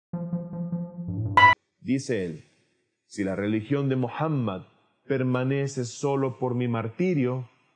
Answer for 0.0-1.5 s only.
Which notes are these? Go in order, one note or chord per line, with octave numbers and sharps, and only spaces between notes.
F3
F3
F3
F3
G2
A2
G2
B5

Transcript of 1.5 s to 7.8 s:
dice él, si la religión de Muhammad permanece solo por mi martirio,